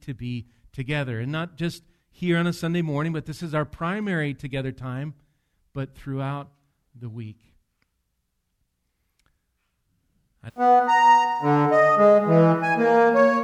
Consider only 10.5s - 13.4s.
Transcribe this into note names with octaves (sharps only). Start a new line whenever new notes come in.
B3
A#5
D3
D#5
G#3
E3
G#5
A#3
C#5